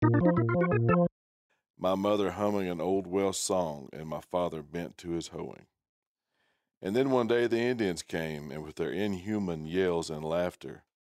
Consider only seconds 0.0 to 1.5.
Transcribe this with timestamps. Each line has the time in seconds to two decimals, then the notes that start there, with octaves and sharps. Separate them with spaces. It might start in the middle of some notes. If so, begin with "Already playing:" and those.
0.02 A#2 D#4
0.14 D4
0.20 F3 D#4
0.37 A#2 E4
0.49 F4
0.54 F3
0.61 F#4
0.71 A#2 G#4
0.89 F3 A4